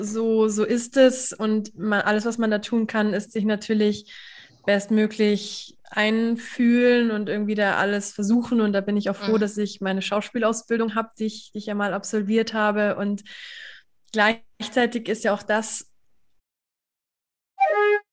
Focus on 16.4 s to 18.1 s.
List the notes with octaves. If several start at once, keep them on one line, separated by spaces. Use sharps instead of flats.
G5
D#5
G#4